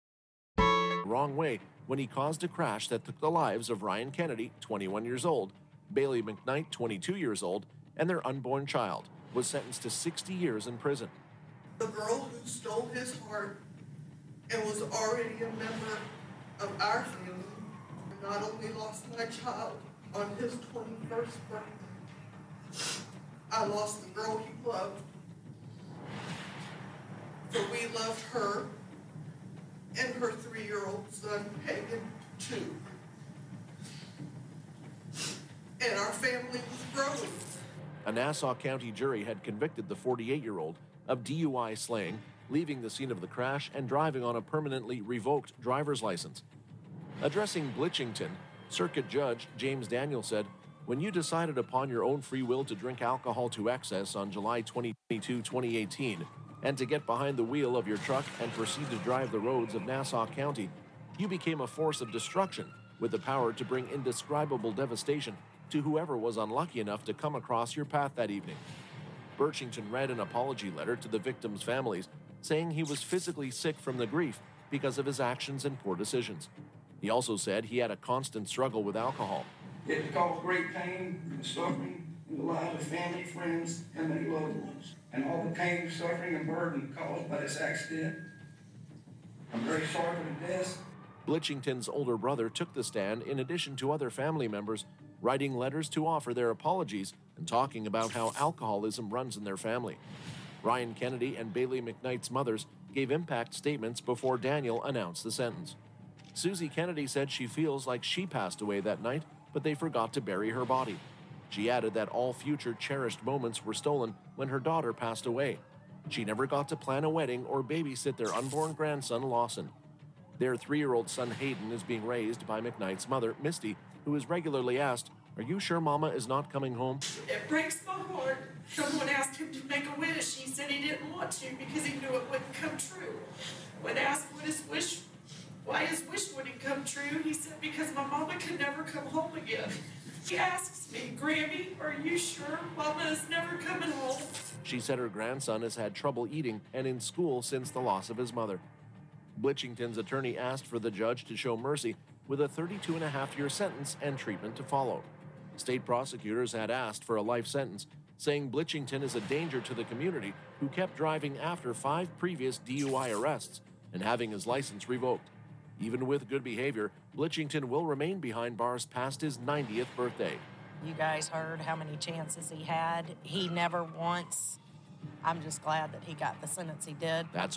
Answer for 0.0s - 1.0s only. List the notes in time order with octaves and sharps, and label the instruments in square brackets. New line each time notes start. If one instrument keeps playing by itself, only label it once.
[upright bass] F3 E4 [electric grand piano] A4 B5 [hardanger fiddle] C#5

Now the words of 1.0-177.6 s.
wrong way when he caused a crash that took the lives of Ryan Kennedy, 21 years old, Bailey McKnight, 22 years old, and their unborn child, was sentenced to 60 years in prison. The girl who stole his heart and was already a member of our family not only lost my child on his 21st birthday, I lost the girl he loved. For we loved her and her three year old son, Pagan, too. And our family was growing. A Nassau County jury had convicted the 48 year old of DUI slaying, leaving the scene of the crash, and driving on a permanently revoked driver's license. Addressing Blitchington, Circuit Judge James Daniel said, When you decided upon your own free will to drink alcohol to excess on July 22, 2018, and to get behind the wheel of your truck and proceed to drive the roads of Nassau County, you became a force of destruction with the power to bring indescribable devastation to whoever was unlucky enough to come across your path that evening. Blitchington read an apology letter to the victims' families, saying he was physically sick from the grief because of his actions and poor decisions. He also said he had a constant struggle with alcohol. It caused great pain and suffering in the lives of family, friends, and many loved ones. And all the pain, suffering, and burden caused by this accident. I'm very sorry for the deaths. Blitchington's older brother took the stand in addition to other family members, writing letters to offer their apologies and talking about how alcoholism runs in their family. Ryan Kennedy and Bailey McKnight's mothers gave impact statements before Daniel announced the sentence. Susie Kennedy said she feels like she passed away that night, but they forgot to bury her body. She added that all future cherished moments were stolen when her daughter passed away. She never got to plan a wedding or babysit their unborn grandson, Lawson. Their three year old son, Hayden, is being raised by McKnight's mother, Misty, who is regularly asked, Are you sure Mama is not coming home? It breaks my heart. Someone asked him to make a wish. He said he didn't want to because he knew it wouldn't come true. When asked what his wish, why his wish wouldn't come true, he said because my mama could never come home again. He asks me, Grammy, are you sure Mama is never coming home? She said her grandson has had trouble eating and in school since the loss of his mother. Blitchington's attorney asked for the judge to show mercy with a 32 and a half year sentence and treatment to follow. State prosecutors had asked for a life sentence, saying Blitchington is a danger to the community who kept driving after five previous DUI arrests and having his license revoked. Even with good behavior, Blitchington will remain behind bars past his 90th birthday. You guys heard how many chances he had. He never once. I'm just glad that he got the sentence he did. That's